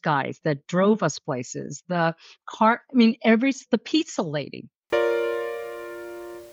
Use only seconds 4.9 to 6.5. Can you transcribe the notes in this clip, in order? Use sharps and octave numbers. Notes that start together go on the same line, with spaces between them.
F4 A#4 C#5 D5